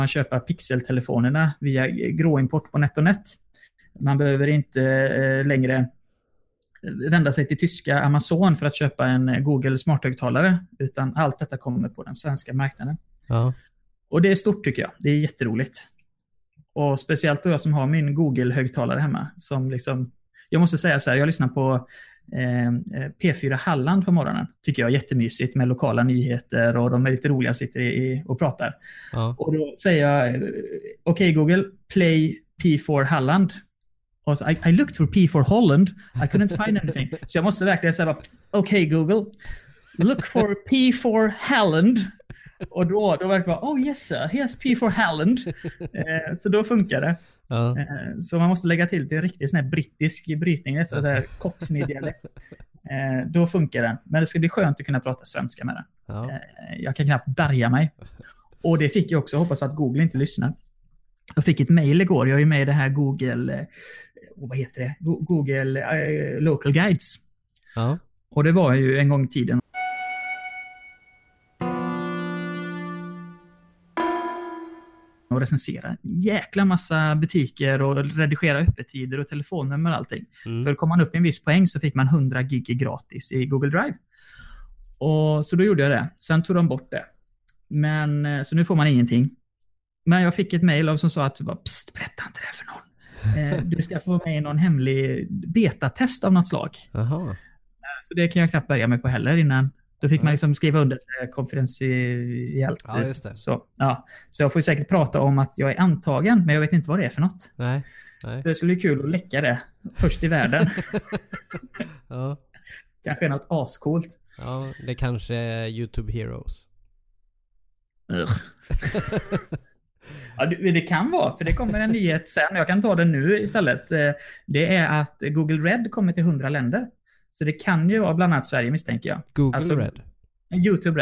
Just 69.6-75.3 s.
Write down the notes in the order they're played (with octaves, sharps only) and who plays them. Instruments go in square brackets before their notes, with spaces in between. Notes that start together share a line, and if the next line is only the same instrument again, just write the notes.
[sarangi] F#5
[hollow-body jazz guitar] F3 [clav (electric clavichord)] B3 [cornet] D4
[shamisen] E4 F4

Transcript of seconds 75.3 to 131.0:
att recensera en jäkla massa butiker och redigera öppettider och telefonnummer och allting. Mm. För kom man upp i en viss poäng så fick man 100 gig gratis i Google Drive. Och Så då gjorde jag det. Sen tog de bort det. Men, eh, så nu får man ingenting. Men jag fick ett mejl som sa att bara, Psst, berätta inte det för någon. Eh, Du ska få vara med i någon hemlig betatest av något slag. Jaha. Så det kan jag knappt börja med på heller innan. Då fick man liksom skriva under ett konferentiellt. Ja, just det. Så, ja. så jag får ju säkert prata om att jag är antagen, men jag vet inte vad det är för något. Nej. Nej. Så det skulle bli kul att läcka det först i världen. Ja. Kanske något ascoolt. Ja, det kanske är YouTube Heroes. Ja, det, det kan vara, för det kommer en nyhet sen. Jag kan ta den nu istället. Eh, Det är att Google Red kommer till 100 länder. Så det kan ju vara bland annat Sverige misstänker jag. Google Alltså- Red. YouTube